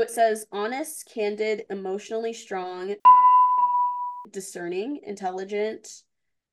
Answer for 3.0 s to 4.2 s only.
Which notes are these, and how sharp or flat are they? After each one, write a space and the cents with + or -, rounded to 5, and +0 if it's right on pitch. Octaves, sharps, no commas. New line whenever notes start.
B5 +20
B5 -5